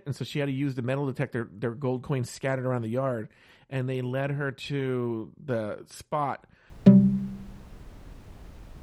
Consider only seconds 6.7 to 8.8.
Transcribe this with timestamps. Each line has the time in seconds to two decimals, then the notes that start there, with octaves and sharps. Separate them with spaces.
6.86 C3 F#3 G3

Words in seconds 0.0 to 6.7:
And so she had to use the metal detector. There were gold coins scattered around the yard, and they led her to the spot